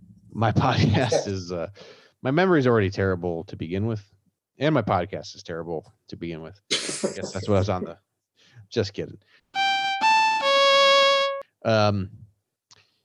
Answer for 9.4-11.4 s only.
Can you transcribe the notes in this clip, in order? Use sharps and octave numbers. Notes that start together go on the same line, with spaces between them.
G5
A5
C#5